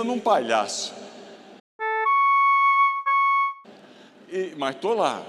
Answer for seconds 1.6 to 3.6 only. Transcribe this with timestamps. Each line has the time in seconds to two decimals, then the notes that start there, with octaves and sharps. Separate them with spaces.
1.80 A4
2.06 C#6
3.07 C#6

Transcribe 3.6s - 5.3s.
E, mas estou lá,